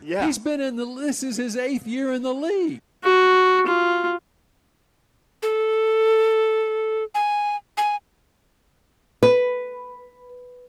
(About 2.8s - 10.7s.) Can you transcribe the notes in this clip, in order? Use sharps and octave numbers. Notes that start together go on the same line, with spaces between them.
F#4
F4
A4
G#5
G#5
B4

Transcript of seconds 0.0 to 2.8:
Yeah, he's been in the. This is his eighth year in the league.